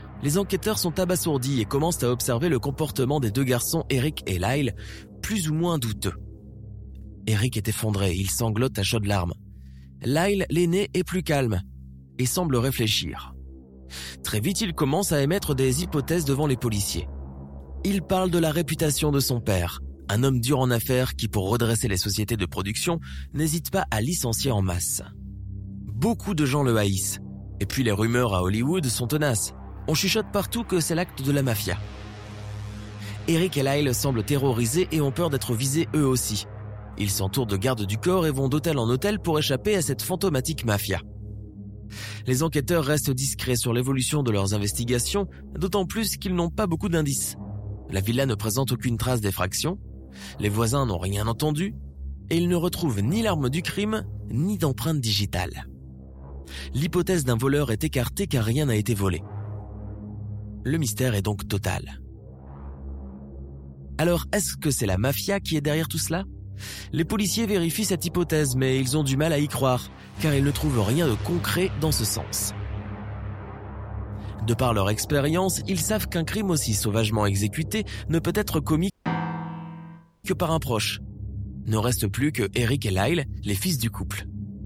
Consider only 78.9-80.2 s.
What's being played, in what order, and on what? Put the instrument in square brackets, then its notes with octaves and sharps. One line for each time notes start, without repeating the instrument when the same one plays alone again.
[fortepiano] E2 G#2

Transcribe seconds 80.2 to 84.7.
que par un proche. Ne reste plus que Eric et Lyle, les fils du couple.